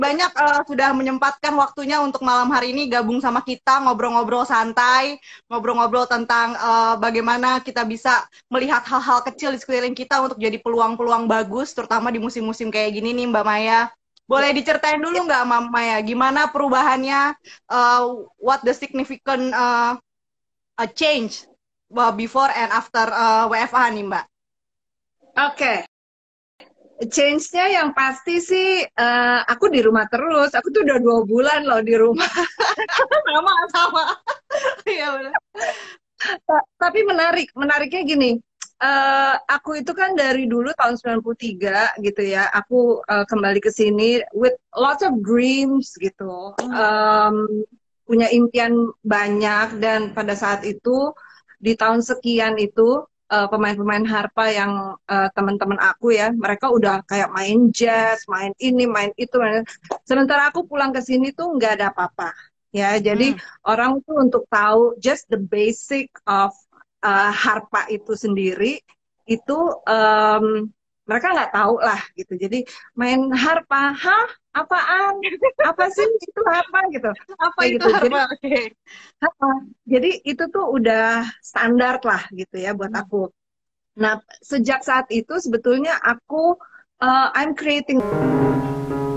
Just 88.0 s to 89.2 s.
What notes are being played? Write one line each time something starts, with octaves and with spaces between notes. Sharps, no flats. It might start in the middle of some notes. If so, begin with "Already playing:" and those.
Already playing: G3 G#3
D#3
C3
C#3
C3
C#3
C#3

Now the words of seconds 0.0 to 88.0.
banyak eh, sudah menyempatkan waktunya untuk malam hari ini gabung sama kita, ngobrol-ngobrol santai, ngobrol-ngobrol tentang eh, bagaimana kita bisa melihat hal-hal kecil di sekeliling kita untuk jadi peluang-peluang bagus, terutama di musim-musim kayak gini nih, Mbak Maya. Boleh diceritain dulu nggak, Mbak Maya, gimana perubahannya, eh, what the significant eh, a change uh, before and after eh, WFH nih, Mbak? Oke. Change-nya yang pasti sih, eh, aku di rumah terus. Aku tuh udah dua bulan loh di rumah. sama, sama. Iya benar. Ta- Tapi menarik, menariknya gini. Eh, aku itu kan dari dulu tahun 93 gitu ya. Aku eh, kembali ke sini with lots of dreams gitu. Em, punya impian banyak dan pada saat itu di tahun sekian itu eh, pemain-pemain harpa yang eh, teman-teman aku ya, mereka udah kayak main jazz, main ini, main itu. main- Sementara aku pulang ke sini tuh nggak ada apa-apa. Ya, jadi orang tuh untuk tahu just the basic of uh, harpa itu sendiri itu em, mereka nggak tahu lah gitu. Jadi main harpa, hah? Apaan? Apa sih itu apa gitu? Apa Kayak itu gitu. Jadi- Harpa? Oke. Harpa. Jadi itu tuh udah standar lah gitu ya buat aku. Nah, sejak saat itu sebetulnya aku uh, I'm creating